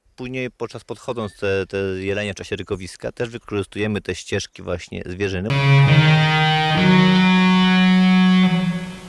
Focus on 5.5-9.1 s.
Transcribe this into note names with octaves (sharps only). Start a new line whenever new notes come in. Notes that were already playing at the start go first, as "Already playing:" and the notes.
Already playing: C#3
D#3
F#3